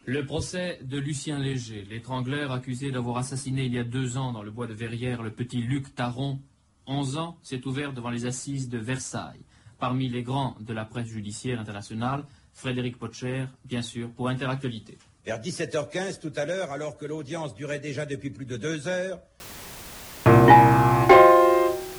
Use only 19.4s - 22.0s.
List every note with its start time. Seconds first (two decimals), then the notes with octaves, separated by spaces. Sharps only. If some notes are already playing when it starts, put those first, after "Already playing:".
20.26 C2 A#2
20.48 E4 F4 G#5
21.09 F4 F#4 C5 D#5 G5